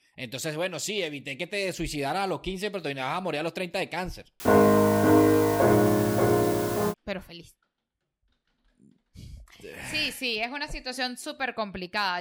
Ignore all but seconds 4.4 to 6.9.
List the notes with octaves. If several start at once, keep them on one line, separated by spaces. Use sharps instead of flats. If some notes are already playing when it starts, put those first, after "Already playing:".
G#1 G#2 D#3 G#3
G#1 G#2 D#3 G#3
A#1 G#2 G#3 F4 C#5
A#1 G#2 G#3 F4 C#5
F3 G#3